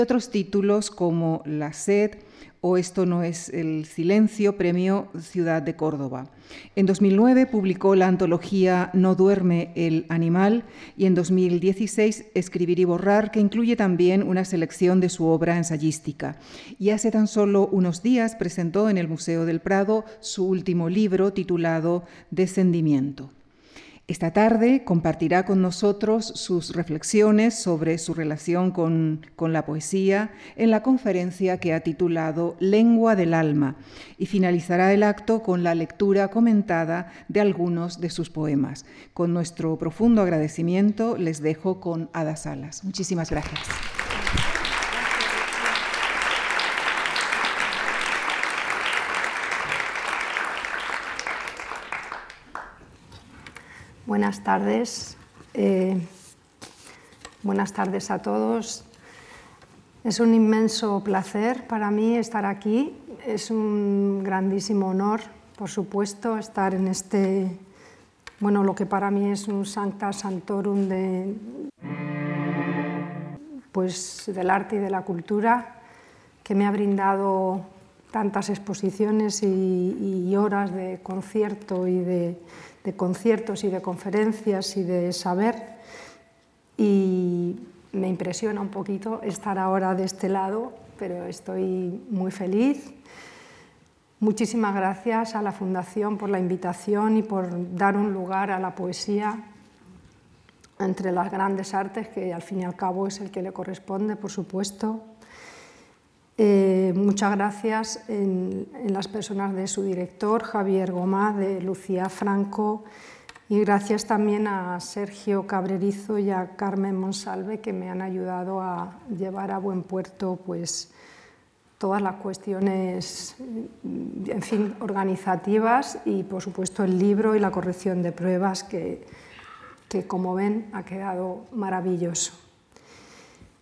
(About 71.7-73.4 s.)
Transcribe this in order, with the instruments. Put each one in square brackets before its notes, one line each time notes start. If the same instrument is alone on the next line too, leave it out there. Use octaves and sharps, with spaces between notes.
[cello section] D3 F3